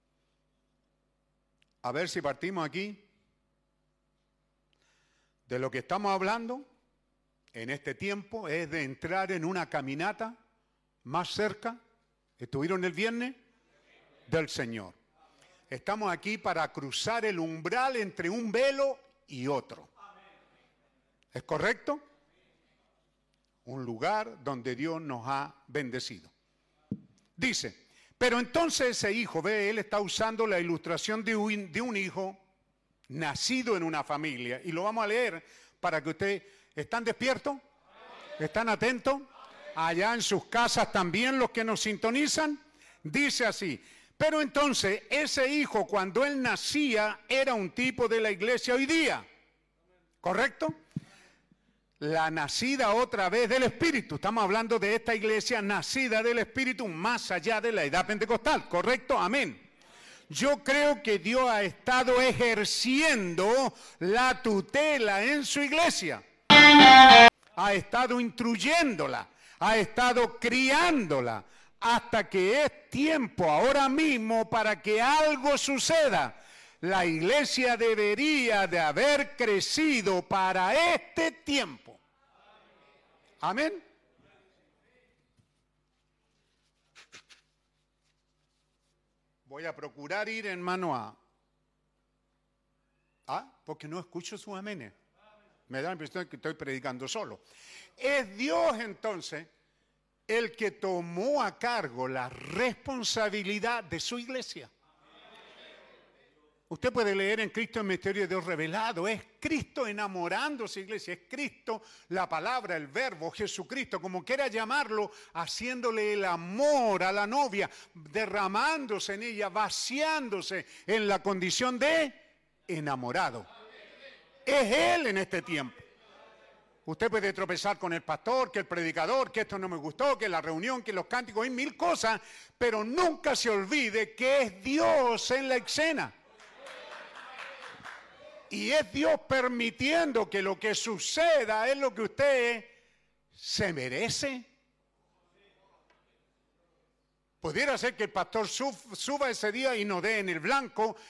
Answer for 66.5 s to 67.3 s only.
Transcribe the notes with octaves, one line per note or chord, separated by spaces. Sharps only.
D4
C4
A#3